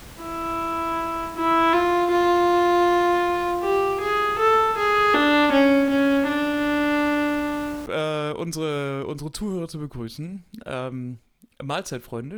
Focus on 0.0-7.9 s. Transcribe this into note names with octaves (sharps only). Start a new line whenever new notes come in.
E4
E4
F4
F4
G4
G#4
A4
G#4
D4
C#4
C#4
D4